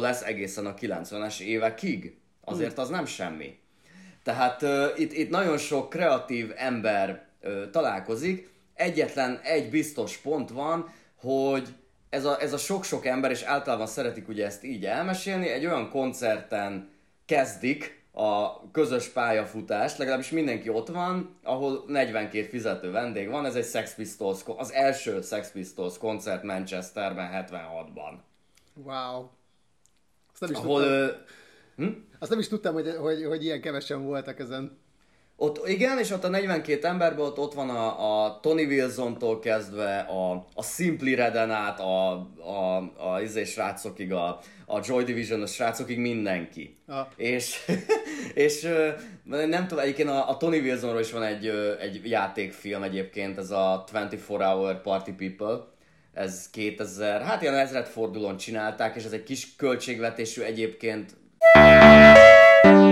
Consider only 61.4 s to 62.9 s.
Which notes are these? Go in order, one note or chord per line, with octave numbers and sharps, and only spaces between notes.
E5
D2
D2 A3
C#5
G3 D4